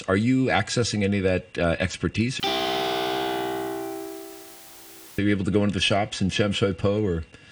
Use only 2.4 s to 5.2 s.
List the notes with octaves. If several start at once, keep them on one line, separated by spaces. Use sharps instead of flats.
E4 G4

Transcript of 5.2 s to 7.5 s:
Are you able to go into the shops in Sham Shui Po or